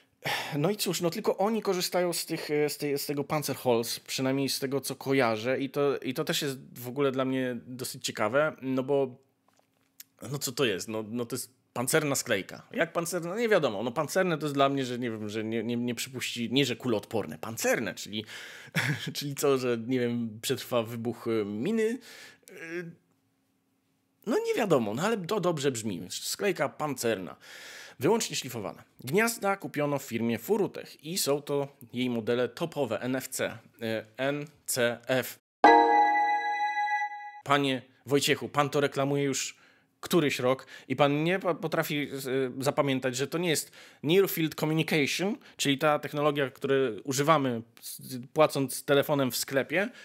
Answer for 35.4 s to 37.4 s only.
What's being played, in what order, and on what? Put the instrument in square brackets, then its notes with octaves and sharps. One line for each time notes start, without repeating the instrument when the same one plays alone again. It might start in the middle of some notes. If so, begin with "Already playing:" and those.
[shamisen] D#4 F4 A#4 [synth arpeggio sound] G#5 B6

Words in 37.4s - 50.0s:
Panie Wojciechu, pan to reklamuje już któryś rok i pan nie potrafi e, zapamiętać, że to nie jest Near Field Communication, czyli ta technologia, której używamy płacąc telefonem w sklepie,